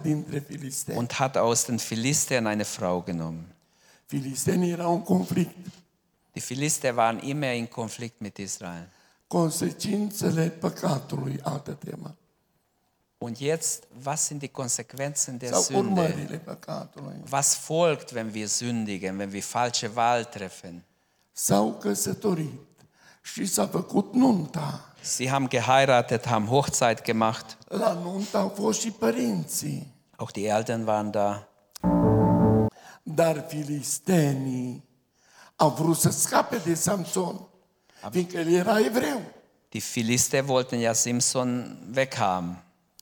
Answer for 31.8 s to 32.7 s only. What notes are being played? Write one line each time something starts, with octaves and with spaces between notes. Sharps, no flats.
A#1
A2 A3
A#1
A2 A3